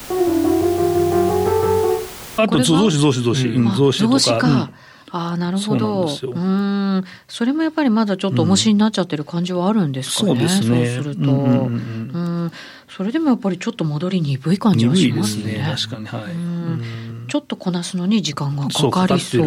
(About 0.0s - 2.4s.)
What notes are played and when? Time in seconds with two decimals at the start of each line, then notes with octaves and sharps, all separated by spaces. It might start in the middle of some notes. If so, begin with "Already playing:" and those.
0.10 F#4
0.19 F4
0.27 F#2 D4 E4
0.44 F#2 E4 F#4
0.61 F#2 F4 G4
0.78 D#3 F4 G4
0.95 F#2 F4 G4
1.12 F#3 F4 G4
1.29 F#2 F#4 G#4
1.45 F#2 G4 A4
1.62 F#2 G4 A4
1.83 F#4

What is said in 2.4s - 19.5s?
あと増資増資増資。増資とか。ああ、なるほど。ううん。それもやっぱりまだちょっと重しになっちゃってる感じはあるんですかね。うん、そうですね。そうすると。うん、うん、それでもやっぱりちょっと戻り鈍い感じはしますね。ね。確かに、はい。うんちょっとこなすのに時間がかかりそう。